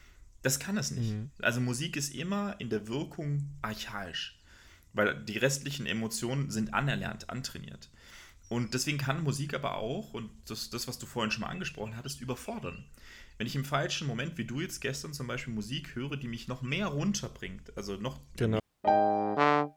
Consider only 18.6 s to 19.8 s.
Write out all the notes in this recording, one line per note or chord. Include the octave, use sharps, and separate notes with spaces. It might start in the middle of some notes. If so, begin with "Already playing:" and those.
G#2 D#5 G5
D3